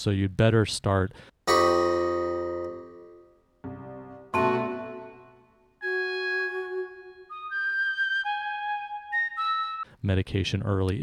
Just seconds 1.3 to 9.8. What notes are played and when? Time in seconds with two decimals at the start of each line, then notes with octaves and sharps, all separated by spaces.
1.48 F2 D#4 G4 B5 C#6
3.64 C2
4.34 C2 F#2 B2 A3 F#4 A5 C6
5.83 F#4 G#5
7.30 D#6
7.51 G6
8.25 G#5
9.13 A#6
9.37 E6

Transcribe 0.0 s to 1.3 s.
So you'd better start